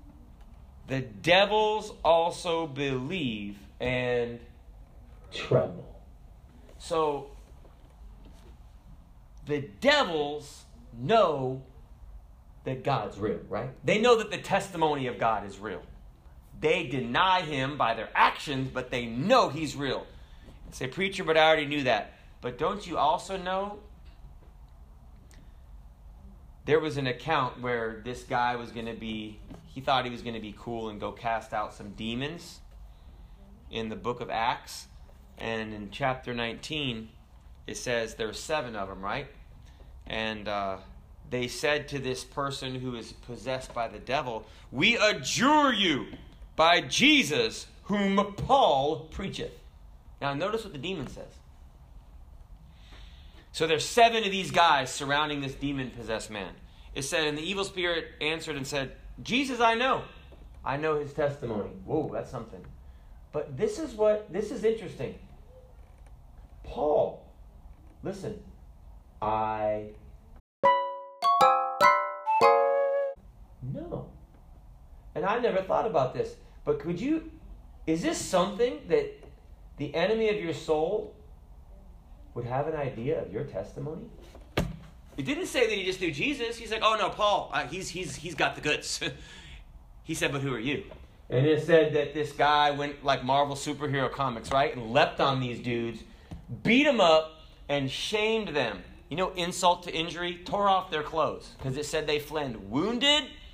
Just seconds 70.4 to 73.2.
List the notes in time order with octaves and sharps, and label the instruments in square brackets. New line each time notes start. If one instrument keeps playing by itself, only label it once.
[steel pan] C#5 B5
[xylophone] F5 C#6
[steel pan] C5 G#5 [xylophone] G5 D#6 E6
[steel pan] D5 B5 C6 [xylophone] E6 F#6 B6
[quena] A5
[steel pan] A#4 C6 C#6 [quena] C#5 [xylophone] F5 G#5 D#6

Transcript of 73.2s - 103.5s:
know. And I never thought about this. But could you, is this something that the enemy of your soul would have an idea of your testimony? It didn't say that he just knew Jesus. He's like, oh no, Paul, uh, he's, he's, he's got the goods. he said, but who are you? And it said that this guy went like Marvel superhero comics, right? And leapt on these dudes, beat them up, and shamed them. You know, insult to injury, tore off their clothes because it said they fled wounded